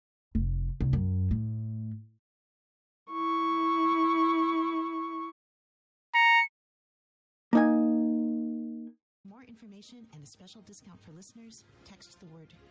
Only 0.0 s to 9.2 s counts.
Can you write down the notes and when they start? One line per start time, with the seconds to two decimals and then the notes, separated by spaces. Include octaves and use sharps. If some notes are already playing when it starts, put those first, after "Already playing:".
0.35 F1
0.81 C2
0.93 F#2
1.31 A2
3.12 E4 C#6
6.15 A#5 C#7
7.53 A#3 D#4 G#5